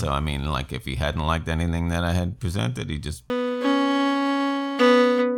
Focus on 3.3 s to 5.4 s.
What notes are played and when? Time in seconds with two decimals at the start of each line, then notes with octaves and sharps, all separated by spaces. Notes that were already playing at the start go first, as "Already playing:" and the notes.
Already playing: B3
3.62 C#4
4.78 B3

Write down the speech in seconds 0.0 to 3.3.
So I mean, like if he hadn't liked anything that I had presented, he just